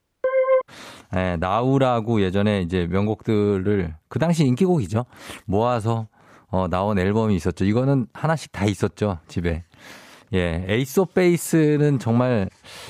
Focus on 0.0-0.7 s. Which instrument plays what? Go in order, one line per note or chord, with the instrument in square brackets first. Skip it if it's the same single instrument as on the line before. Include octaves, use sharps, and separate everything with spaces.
[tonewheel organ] C5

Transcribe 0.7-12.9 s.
예, NOW라고 예전에 이제 명곡들을 그 당시 인기곡이죠. 모아서 어, 나온 앨범이 있었죠. 이거는 하나씩 다 있었죠. 집에. Ace of Base는 정말